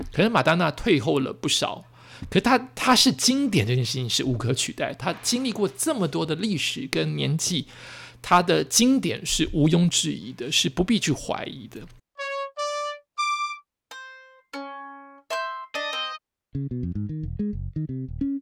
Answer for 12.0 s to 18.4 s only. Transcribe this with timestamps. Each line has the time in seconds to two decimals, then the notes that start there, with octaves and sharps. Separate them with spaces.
12.18 C#5
12.58 D5
13.18 D6
13.91 C5
14.53 C#4
15.30 E5 C6 G6
15.75 D4 D#5
15.93 C4
16.55 C#3
16.71 B2
16.83 F2
16.95 G#2
17.09 D#3
17.23 E1
17.39 G#3
17.53 F#1
17.76 D#3
17.89 C3
18.08 D#1
18.21 C#4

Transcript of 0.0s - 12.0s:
可能马丹娜退后了不少。可他他是经典这件事情是无可取代。他经历过这么多的历史跟年纪，他的经典是毋庸置疑的，是不必去怀疑的。